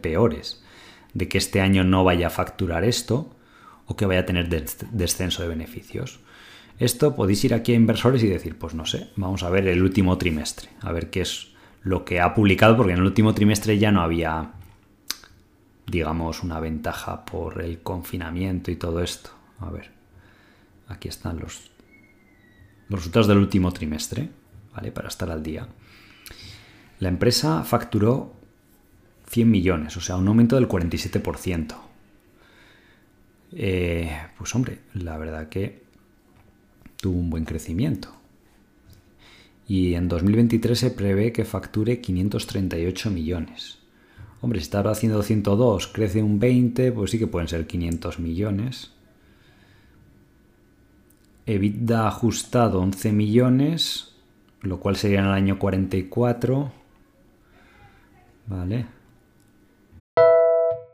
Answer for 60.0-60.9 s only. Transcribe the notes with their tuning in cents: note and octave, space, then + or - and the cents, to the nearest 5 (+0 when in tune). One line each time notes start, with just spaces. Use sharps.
B4 +0 E5 +0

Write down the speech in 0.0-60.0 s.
peores, de que este año no vaya a facturar esto o que vaya a tener descenso de beneficios. Esto podéis ir aquí a inversores y decir, pues no sé, vamos a ver el último trimestre, a ver qué es lo que ha publicado, porque en el último trimestre ya no había, digamos, una ventaja por el confinamiento y todo esto. A ver, aquí están los, los resultados del último trimestre, ¿vale? Para estar al día. La empresa facturó 100 millones, o sea, un aumento del 47%. Eh, pues hombre, la verdad que tuvo un buen crecimiento. Y en 2023 se prevé que facture 538 millones. Hombre, si está ahora haciendo 102, crece un 20, pues sí que pueden ser 500 millones. EBITDA ajustado 11 millones, lo cual sería en el año 44. Vale.